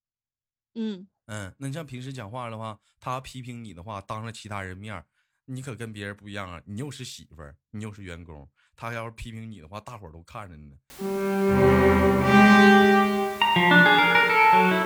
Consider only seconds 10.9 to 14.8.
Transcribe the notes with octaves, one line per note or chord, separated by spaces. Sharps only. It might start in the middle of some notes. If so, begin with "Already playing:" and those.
G3
E2 C3
G#3 G4
A#5
F3
D4
G#4
A#4
A#4
A4
F#3
E4